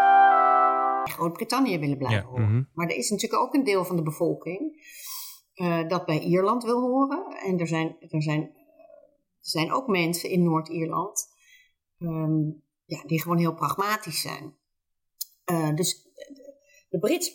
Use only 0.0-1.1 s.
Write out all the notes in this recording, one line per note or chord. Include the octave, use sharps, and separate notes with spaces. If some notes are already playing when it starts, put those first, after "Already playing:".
Already playing: C4 E4 G4 F5 G5
E5 F#5